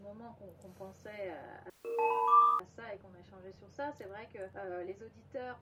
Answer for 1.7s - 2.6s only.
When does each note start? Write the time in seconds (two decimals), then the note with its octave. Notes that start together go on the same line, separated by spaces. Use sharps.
1.85 A#4
1.99 A5
2.10 B5
2.28 D6
2.42 D#6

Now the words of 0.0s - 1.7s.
moment qu'on pensait à,